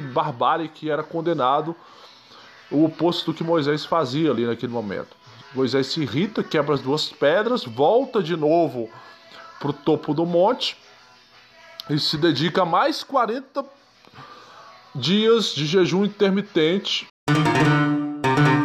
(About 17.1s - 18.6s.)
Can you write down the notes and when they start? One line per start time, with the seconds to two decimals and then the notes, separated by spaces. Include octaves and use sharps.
17.28 D3
17.35 D#3
17.45 A#2
17.55 C3
17.60 D#3
17.65 D3
18.24 C3
18.37 D3
18.45 C3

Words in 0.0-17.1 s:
barbárie que era condenado. O oposto do que Moisés fazia ali naquele momento. Moisés se irrita, quebra as duas pedras, volta de novo para o topo do monte e se dedica a mais 40 dias de jejum intermitente,